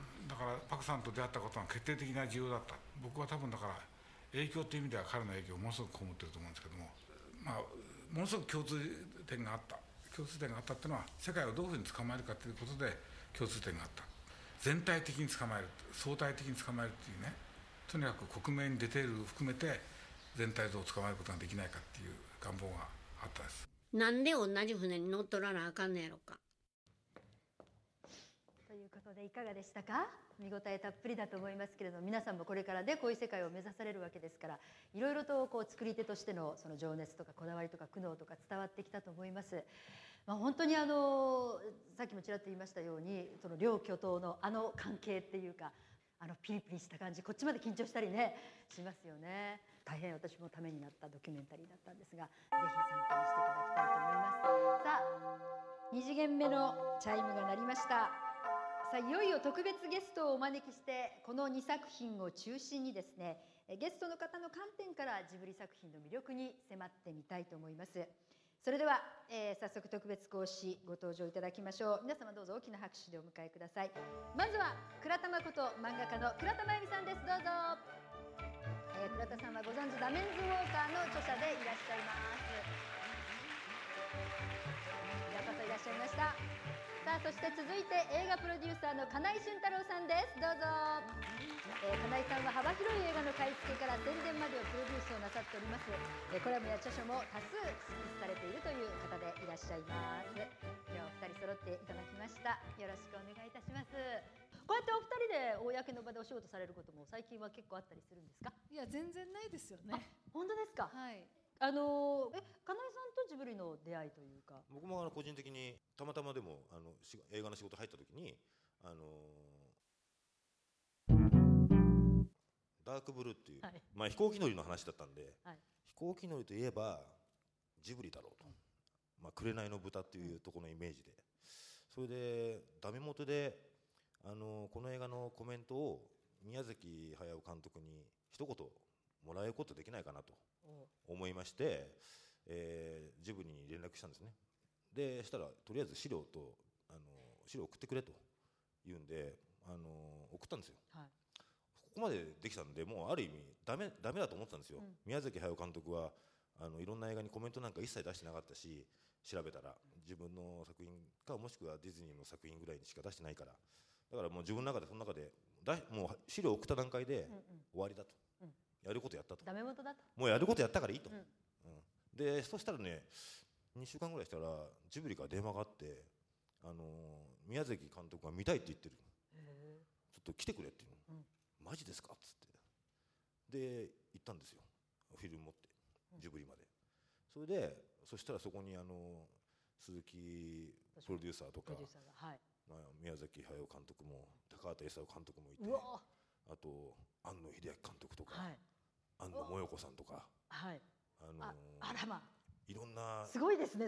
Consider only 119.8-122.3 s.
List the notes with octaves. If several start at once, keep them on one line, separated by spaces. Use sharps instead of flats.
A#1 D#2 A2 D#3
E2 C#3 F#3 B3
B1 F3 G3 D4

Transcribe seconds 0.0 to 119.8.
だからパクさんと出会ったことが決定的な重要だった。僕は多分だから影響という意味では彼の影響をものすごく被ってると思うんですけども。まあものすごく共通点があった。共通点があったっていうのは世界をどういうふうに捕まえるかということで共通点があった。全体的に捕まえる。相対的に捕まえるっていうね。とにかく克明に出ている含めて全体像を捕まえることができないかっていう願望があったです。なんで同じ船に乗っ取らなあかんねやろか。いうことでいかがでしたか？見応えたっぷりだと思いますけれども皆さんもこれからでこういう世界を目指されるわけですからいろいろとこう作り手としてのその情熱とかこだわりとか苦悩とか伝わってきたと思います。まあ、本当にあのさっきもちらっと言いましたようにその両巨頭のあの関係っていうかあのピリピリした感じこっちまで緊張したりねしますよね。大変私もためになったドキュメンタリーだったんですがぜひ参考にしていただきたいと思います。さあ2次元目のチャイムが鳴りました。さあいよいよ特別ゲストをお招きしてこの2作品を中心にですねゲストの方の観点からジブリ作品の魅力に迫ってみたいと思います。それでは、えー早速特別講師ご登場いただきましょう。皆様どうぞ大きな拍手でお迎えください。まずは倉田誠漫画家の倉田真由美さんです。どうぞ、えー倉田さんはご存知ダメンズウォーカーの著者でいらっしゃいます。ようこそいらっしゃいました。さあそして続いて映画プロデューサーの金井俊太郎さんです。どうぞ、えー金井さんは幅広い映画の買い付けから宣伝までをプロデュースをなさっております、えーコラムや著書も多数執筆されているという方でいらっしゃいます。ではお二人揃っていただきました。よろしくお願いいたします。こうやってお二人で公の場でお仕事されることも最近は結構あったりするんですか？いや全然ないですよね。本当ですか、はい。あのーえ金井さんとジブリの出会いというか。僕もあの個人的にたまたまでもあのし映画の仕事入った時にあの